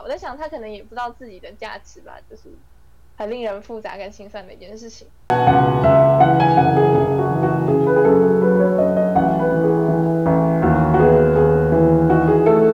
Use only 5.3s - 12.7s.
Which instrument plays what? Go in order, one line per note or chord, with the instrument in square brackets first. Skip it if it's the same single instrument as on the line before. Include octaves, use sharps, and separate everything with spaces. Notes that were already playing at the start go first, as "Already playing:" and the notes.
Already playing: [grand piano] B2 [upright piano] F#5 G#5 A5
[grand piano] C#2 [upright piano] F#5
[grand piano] C#2 [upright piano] E5
[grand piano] E3 [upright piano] F#5
[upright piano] G#5
[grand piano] F#1 [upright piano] F#5
[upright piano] G#4
[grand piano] F#1 [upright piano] G#4
[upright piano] F#4
[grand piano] E3
[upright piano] F#4
[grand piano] C#3 [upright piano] G#4
[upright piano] B4
G#4
[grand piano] F#2 [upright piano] A4
[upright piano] G#4
[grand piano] F#3 [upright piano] B4
[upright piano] B4
C#5
[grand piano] F#2 [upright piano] D#5
[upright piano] D#5
[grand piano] A1 [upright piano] F#5
[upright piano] B4
[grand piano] E3
[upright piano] G#4
[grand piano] E3
A1
[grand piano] D#2 [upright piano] F#4
[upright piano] F#4
[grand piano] B3 [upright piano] G#4
[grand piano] D#2 [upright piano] G#4
[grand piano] E3
[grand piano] D#4 [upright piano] F#4
[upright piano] G#4
[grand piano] A3 [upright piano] A4